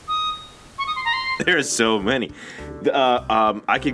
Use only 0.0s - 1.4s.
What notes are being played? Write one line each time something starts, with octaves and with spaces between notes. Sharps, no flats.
D#6
C#6
D#6
C6
A#5
C6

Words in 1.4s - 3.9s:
there's so many. Uh, um, I could